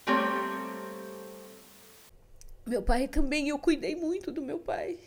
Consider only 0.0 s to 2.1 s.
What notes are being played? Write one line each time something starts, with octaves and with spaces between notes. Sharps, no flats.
G3 A3 A#3 C4 G4 C#5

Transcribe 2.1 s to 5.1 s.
meu pai também, eu cuidei muito do meu pai.